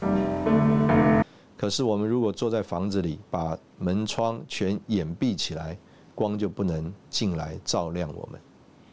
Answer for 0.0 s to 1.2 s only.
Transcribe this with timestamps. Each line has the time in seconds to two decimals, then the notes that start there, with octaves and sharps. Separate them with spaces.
0.02 F1 G3
0.46 D3 A3
0.89 F1 A3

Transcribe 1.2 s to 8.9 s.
可是我们如果坐在房子里，把门窗全掩蔽起来。”光就不能进来照亮我们。